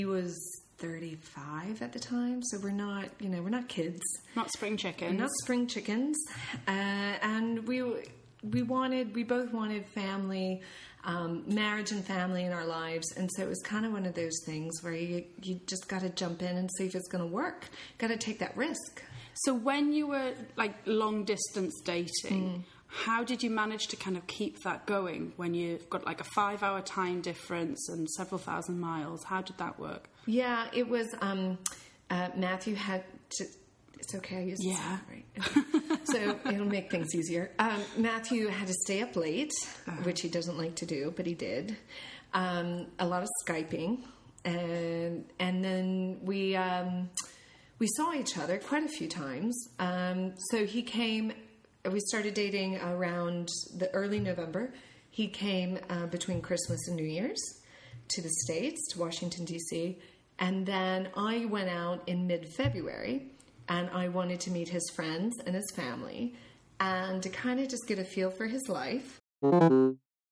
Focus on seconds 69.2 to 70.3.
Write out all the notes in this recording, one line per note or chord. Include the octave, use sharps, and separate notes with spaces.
C#3
F3
E3
C3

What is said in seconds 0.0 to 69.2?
was 35 at the time. So we're not, you know, we're not kids, Not spring chickens. not spring chickens. Uh, and we we wanted, we both wanted family, um, marriage and family in our lives. And so it was kind of one of those things where you, you just got to jump in and see if it's going to work. Got to take that risk. So when you were like long distance dating, how did you manage to kind of keep that going when you've got like a five hour time difference and several thousand miles? How did that work? Yeah, it was. Um, uh, Matthew had to. It's okay. I use Yeah. right. Okay. so it'll make things easier. Um, Matthew had to stay up late, which he doesn't like to do, but he did. Um, a lot of skyping, and and then we um, we saw each other quite a few times. Um, so he came. We started dating around the early November. He came uh, between Christmas and New Year's to the States, to Washington, D.C. And then I went out in mid February and I wanted to meet his friends and his family and to kind of just get a feel for his life